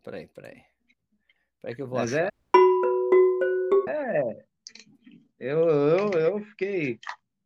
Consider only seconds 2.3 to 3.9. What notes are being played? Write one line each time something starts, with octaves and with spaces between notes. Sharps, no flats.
F#4 B5
B4
F#4
C5
G4